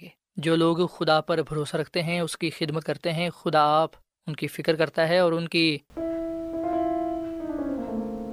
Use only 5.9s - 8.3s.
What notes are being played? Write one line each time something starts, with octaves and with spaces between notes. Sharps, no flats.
E4
E4
F4
E4
D#4
D4
C#4
C4
A#3
A3
A#3